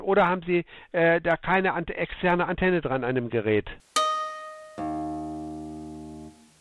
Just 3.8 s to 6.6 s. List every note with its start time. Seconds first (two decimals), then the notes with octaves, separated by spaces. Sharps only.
3.96 D#5
4.78 D#2